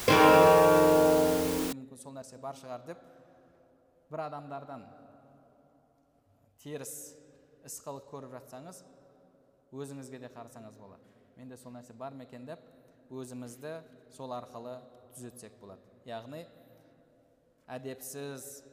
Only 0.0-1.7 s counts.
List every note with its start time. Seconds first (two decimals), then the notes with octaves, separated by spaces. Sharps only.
0.08 F2 D#3 C4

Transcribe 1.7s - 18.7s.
мүмкін сол нәрсе бар шығар деп бір адамдардан теріс іс қылық көріп жатсаңыз өзіңізге де қарасаңыз болады. Менде сол нәрсе бар ма екен деп өзімізді сол арқылы түзетсек болады. Яғни әдепсіз